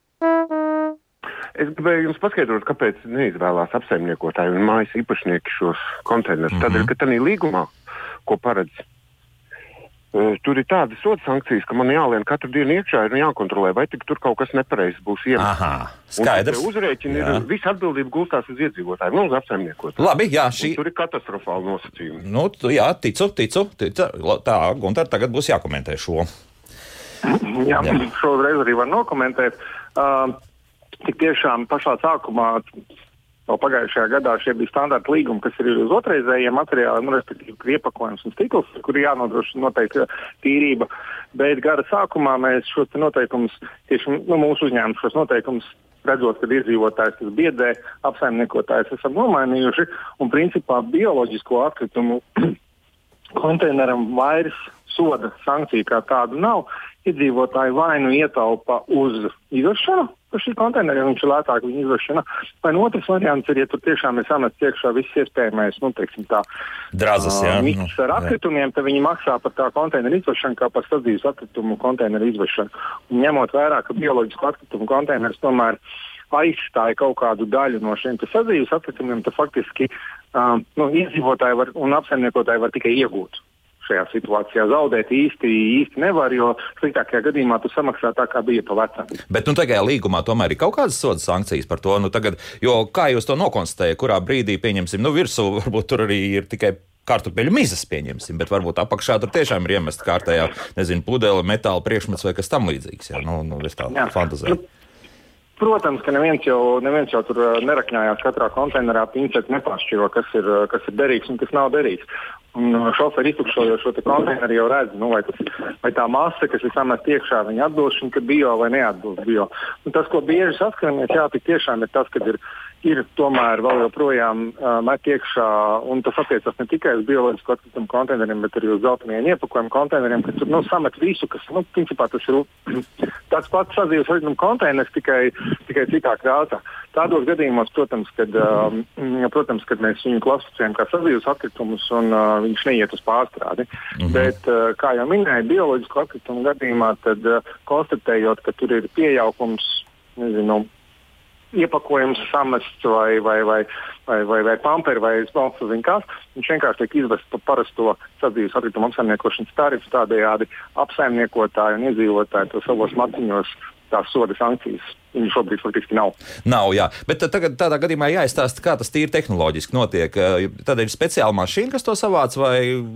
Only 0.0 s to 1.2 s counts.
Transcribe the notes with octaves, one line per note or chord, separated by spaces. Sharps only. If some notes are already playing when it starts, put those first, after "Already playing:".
E4
D#4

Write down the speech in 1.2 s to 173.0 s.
Es gribēju jums paskaidrot, kāpēc neizvēlās apsaimniekotāji un mājas īpašnieki šos konteinerus. Mm -hmm. Tādēļ, ka tādā līgumā, ko paredz, uh, tur ir tādas soda sankcijas, ka man jālien katru dienu iekšā un jākontrolē, vai tur kaut kas nepareizs būs iemests. Aha, skaidrs. Uzrēķini ir visa atbildība gulstās uz iedzīvotājiem, nu, uz apsaimniekotājiem. Labi, jā, šī. Un tur ir katastrofāli nosacījumi. Nu, jā, ticu, ticu. ticu. Tā, Gunter, tagad būs jākomentē šo. Jā, jā. šoreiz arī var nokomentēt. Uh, tik tiešām pašā sākumā, vēl pagājušajā gadā, šie bija standarta līgumi, kas ir uz otrreizējiem materiāliem, nu, respektīvi, iepakojums un stikls, kur jānodrošina noteikti tīrība. Bet gara sākumā mēs šos noteikumus, tieši nu, mūsu uzņēmums šos noteikumus redzot, ka iedzīvotājs tas biedē, apsaimniekotājs esam nomainījuši, un principā bioloģisko atkritumu konteineram vairs soda sankcija kā tādu nav. Iedzīvotāji vai nu ietaupa uz izvešanu, par šī konteineru, viņš ir lētāk viņa izvešana. Vai nu otrs variants ir, ja tur tiešām ir samests iekšā viss iespējamais, nu, teiksim tā, Drazas, jā. miks ar atkritumiem, tad viņi maksā par tā konteineru izvešanu kā par sadzīves atkritumu konteineru izvešanu. Un ņemot vērā, ka bioloģisku atkritumu konteinerus tomēr aizstāja kaut kādu daļu no šiem sadzīves atkritumiem, tad faktiski uh, nu, iedzīvotāji var, un apsaimniekotāji var tikai iegūt šajā situācijā. Zaudēt īsti, īsti nevar, jo sliktākajā gadījumā tu samaksā tā, kā bija pa vecam. Bet nu, tagad līgumā tomēr ir kaut kādas soda sankcijas par to. Nu, tagad, jo kā jūs to nokonstatējat, kurā brīdī pieņemsim, nu virsū varbūt tur arī ir tikai kartupeļu mizas, pieņemsim, bet varbūt apakšā tur tiešām ir iemesta kārtējā, nezinu, pudele, metāla priekšmets vai kas tam līdzīgs. Jā, nu, nu, es tā fantazēju. Nu, Protams, ka neviens jau, neviens jau tur nerakņājās katrā konteinerā, pincēt nepāršķiro, kas ir, kas ir derīgs un kas nav derīgs. Un šoferi iztukšojot šo konteineru jau redz, nu, vai, vai tā masa, kas ir samest iekšā, viņa atbilst šim bio vai neatbilst bio. Un tas, ko bieži saskaramies, jā, tik tiešām ir tas, ka ir ir tomēr vēl joprojām uh, met iekšā, un tas attiecas ne tikai uz bioloģisku atkritumu konteineriem, bet arī uz zeltainiem iepakojumu konteineriem, kas tur nu, samet visu, kas, nu, principā tas ir tāds pats sadzīves atkritumu konteiners, tikai, tikai citā krāsā. Tādos gadījumos, protams, kad, uh, protams, kad mēs viņu klasificējam kā sadzīves atkritumus, un uh, viņš neiet uz pārstrādi. Mm -hmm. Bet, uh, kā jau minēju, bioloģisku atkritumu gadījumā, tad uh, konstatējot, ka tur ir pieaugums, nezinu, iepakojums samests vai, vai, vai, vai, vai, vai pamperi vai uz kas. Viņš vienkārši tiek izvests pa parasto sadzīves atkritumu apsaimniekošanas tarifu. Tādējādi apsaimniekotāji un iedzīvotāji to savos maciņos tās soda sankcijas. Viņu šobrīd faktiski nav. Nav, jā. Bet tagad tādā gadījumā jāizstāsta, kā tas tīri tehnoloģiski notiek. Tad ir speciāla mašīna, kas to savāc, vai